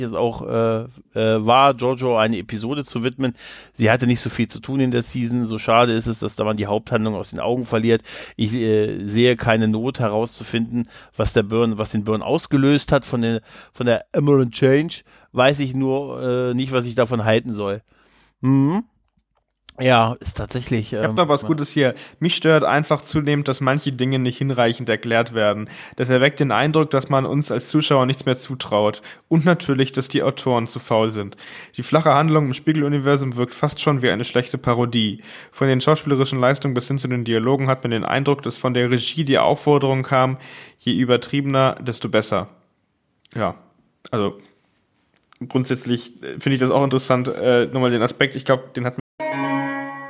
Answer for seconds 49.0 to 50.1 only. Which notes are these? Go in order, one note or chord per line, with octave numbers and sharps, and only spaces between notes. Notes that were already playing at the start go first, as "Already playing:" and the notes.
D#4
C#3
C#4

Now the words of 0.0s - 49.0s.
es auch äh, äh, war, Jojo eine Episode zu widmen. Sie hatte nicht so viel zu tun in der Season. So schade ist es, dass da man die Haupthandlung aus den Augen verliert. Ich äh, sehe keine Not herauszufinden, was der Burn, was den Burn ausgelöst hat von der von der Emerald Change. Weiß ich nur äh, nicht, was ich davon halten soll. Mhm. Ja, ist tatsächlich. Ich ähm, hab noch was Gutes hier. Mich stört einfach zunehmend, dass manche Dinge nicht hinreichend erklärt werden. Das erweckt den Eindruck, dass man uns als Zuschauer nichts mehr zutraut. Und natürlich, dass die Autoren zu faul sind. Die flache Handlung im Spiegeluniversum wirkt fast schon wie eine schlechte Parodie. Von den schauspielerischen Leistungen bis hin zu den Dialogen hat man den Eindruck, dass von der Regie die Aufforderung kam, je übertriebener, desto besser. ja, also grundsätzlich äh, finde ich das auch interessant, äh, nochmal den Aspekt, ich glaube, den hatten